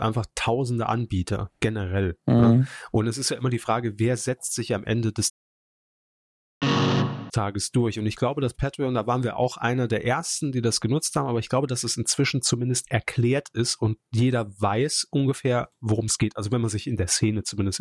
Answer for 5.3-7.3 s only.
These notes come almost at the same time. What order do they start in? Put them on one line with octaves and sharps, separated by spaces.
C#3 A#3 F#3 A2